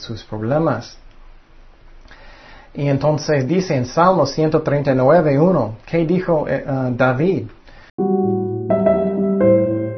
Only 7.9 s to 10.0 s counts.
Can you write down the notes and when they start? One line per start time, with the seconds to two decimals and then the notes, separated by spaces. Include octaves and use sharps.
7.98 G3 F#4
8.22 A2
8.46 A2
8.69 G3 E5
8.86 E5
8.93 G3
9.17 G3
9.41 A2 C5
9.65 A2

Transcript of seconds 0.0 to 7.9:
sus problemas. Y entonces dice en Salmo 139, 1, ¿qué dijo eh, uh, David?